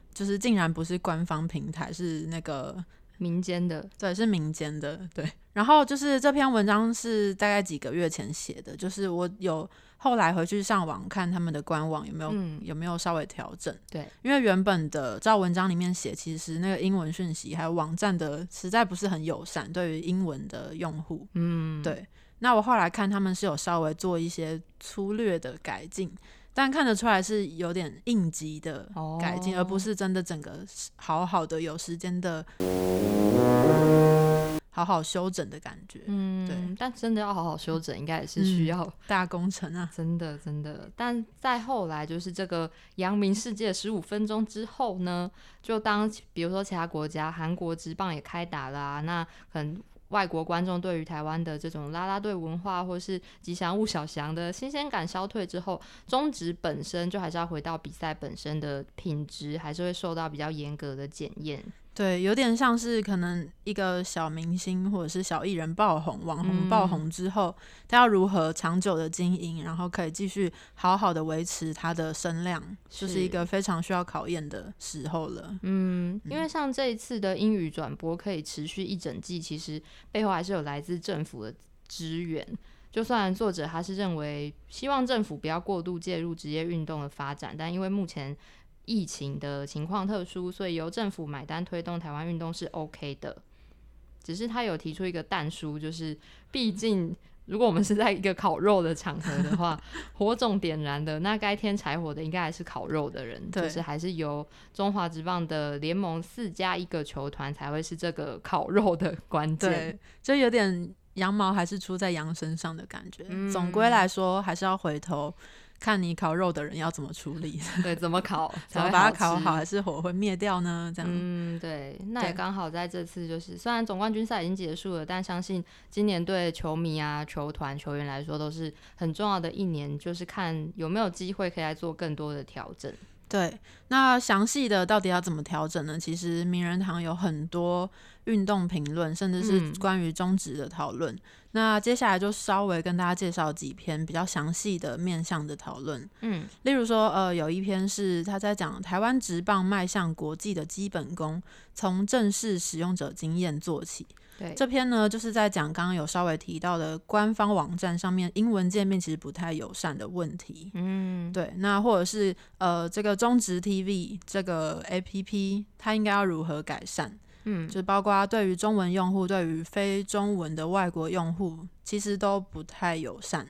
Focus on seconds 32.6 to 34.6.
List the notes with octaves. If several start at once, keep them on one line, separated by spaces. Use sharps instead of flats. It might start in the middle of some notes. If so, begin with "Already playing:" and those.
Already playing: F#2
G#2
B2
D#3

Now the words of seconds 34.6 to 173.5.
好好休整的感觉。嗯，对，但真的要好好休整，应该也是需要、大工程啊。真的真的。但再后来，就是这个扬名世界十五分钟之后呢，就当比如说其他国家，韩国职棒也开打啦、那可能。外国观众对于台湾的这种啦啦队文化，或是吉祥物小翔的新鲜感消退之后，中职本身就还是要回到比赛本身的品质，还是会受到比较严格的检验。对，有点像是可能一个小明星或者是小艺人爆红、网红爆红之后，他要如何长久的经营，然后可以继续好好的维持他的声量，就是一个非常需要考验的时候了。嗯，因为像这一次的英语转播可以持续一整季，其实背后还是有来自政府的支援。就算作者他是认为希望政府不要过度介入职业运动的发展，但因为目前 疫情的情况特殊，所以由政府买单推动台湾运动是 OK 的。只是他有提出一个淡书，就是毕竟如果我们是在一个烤肉的场合的话，火种点燃的那该添柴火的应该还是烤肉的人，就是还是由中华职棒的联盟四加一个球团才会是这个烤肉的关键。对，就有点羊毛还是出在羊身上的感觉。嗯总归来说，还是要回头看你烤肉的人要怎么处理， 对，怎么烤 怎么把它烤好，还是火会灭掉呢？这样。嗯，对，那也刚好在这次就是，虽然总冠军赛已经结束了，但相信今年对球迷啊、球团、球员来说都是很重要的一年，就是看有没有机会可以来做更多的调整。对，那详细的到底要怎么调整呢？其实名人堂有很多运动评论，甚至是嗯关于中职的讨论。那接下来就稍微跟大家介绍几篇比较详细的面向的讨论。嗯例如说，呃，有一篇是他在讲台湾职棒迈向国际的基本功，从正式使用者经验做起。对，这篇呢，就是在讲刚刚有稍微提到的官方网站上面英文界面其实不太友善的问题。嗯对，那或者是呃，这个中职 TV 这个 APP，它应该要如何改善？嗯，就包括对于中文用户，对于非中文的外国用户，其实都不太友善。